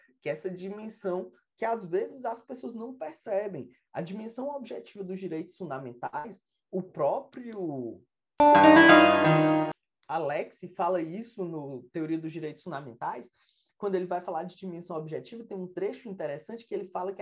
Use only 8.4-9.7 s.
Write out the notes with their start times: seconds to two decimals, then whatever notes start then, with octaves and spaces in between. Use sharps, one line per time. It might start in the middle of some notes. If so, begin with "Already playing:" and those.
Already playing: D4
8.55 G2
8.63 D#4
8.76 E4
8.88 G2 D#4 F4
9.24 D#3